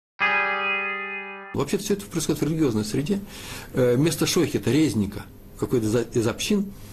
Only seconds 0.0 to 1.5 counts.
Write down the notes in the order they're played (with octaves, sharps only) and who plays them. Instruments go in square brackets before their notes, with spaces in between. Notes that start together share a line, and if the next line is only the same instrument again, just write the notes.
[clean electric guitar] G3 G#4